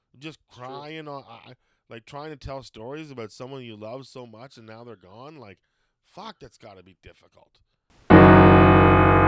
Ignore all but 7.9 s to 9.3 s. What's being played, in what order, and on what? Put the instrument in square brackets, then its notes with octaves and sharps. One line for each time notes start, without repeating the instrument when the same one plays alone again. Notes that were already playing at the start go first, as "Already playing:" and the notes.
[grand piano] F#1 F#2 D#3 F#3 F#4